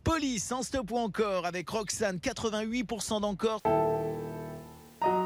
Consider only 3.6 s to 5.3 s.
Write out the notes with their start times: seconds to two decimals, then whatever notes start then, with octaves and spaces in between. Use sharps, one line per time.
3.65 D#1 E4 A4 G5
5.02 F#3 D#5 A#5